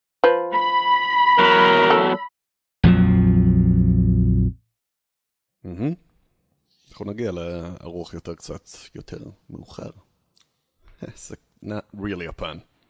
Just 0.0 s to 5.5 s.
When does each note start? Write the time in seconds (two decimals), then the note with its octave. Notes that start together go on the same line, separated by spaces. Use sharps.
0.24 F3 B4
0.53 B5
1.39 E2 F#3 A#4
1.90 A4
2.83 A#1 F2 F3 F#3